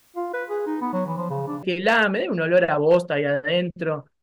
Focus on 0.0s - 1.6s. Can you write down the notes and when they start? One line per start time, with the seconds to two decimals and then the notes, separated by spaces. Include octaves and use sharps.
0.16 F4
0.34 B4
0.49 G#4
0.66 D#4
0.81 B3
0.93 F#3
1.06 E3
1.17 F3
1.30 C#3
1.47 D4